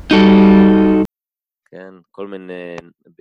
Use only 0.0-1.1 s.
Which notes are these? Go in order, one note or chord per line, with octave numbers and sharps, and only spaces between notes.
G3 D#4 F#4 A4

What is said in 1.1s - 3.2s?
כן, כל מיני,